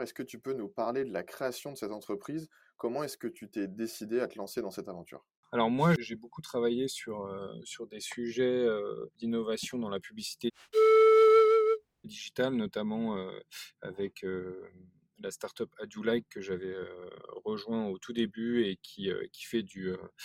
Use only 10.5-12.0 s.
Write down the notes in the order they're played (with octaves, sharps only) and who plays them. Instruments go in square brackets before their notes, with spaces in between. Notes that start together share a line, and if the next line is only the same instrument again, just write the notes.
[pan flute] A4